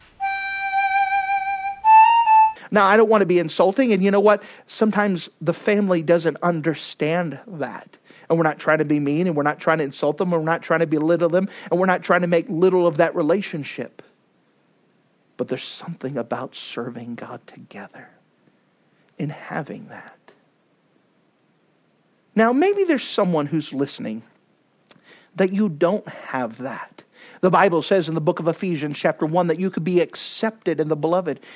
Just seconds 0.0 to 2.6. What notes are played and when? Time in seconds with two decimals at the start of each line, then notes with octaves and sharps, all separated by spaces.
0.21 G5
1.84 A5
2.05 A#5
2.25 A5